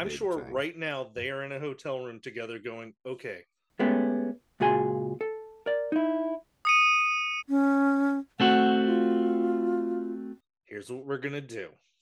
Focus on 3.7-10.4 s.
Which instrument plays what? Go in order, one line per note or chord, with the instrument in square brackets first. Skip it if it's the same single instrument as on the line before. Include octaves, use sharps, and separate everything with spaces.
[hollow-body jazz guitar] G#3 A3 B3 C#4 G4
C#2 A#2 F#4 G#4 G#5 C6
A4
A#4 D5
D#4 E4
[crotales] D#6 C#7 D#7
[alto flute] C#4
[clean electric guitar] A3 C4 F#4 [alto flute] F#5
[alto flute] F4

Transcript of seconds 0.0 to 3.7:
I'm sure thing. right now they are in a hotel room together going, okay,